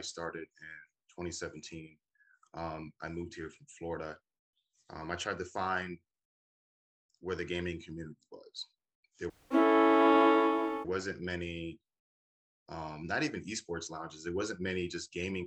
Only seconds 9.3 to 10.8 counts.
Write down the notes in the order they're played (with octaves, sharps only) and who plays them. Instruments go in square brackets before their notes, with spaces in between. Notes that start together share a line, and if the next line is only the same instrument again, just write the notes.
[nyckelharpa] C#4 A4 [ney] E4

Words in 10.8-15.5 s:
wasn't many, um, not even esports lounges. There wasn't many just gaming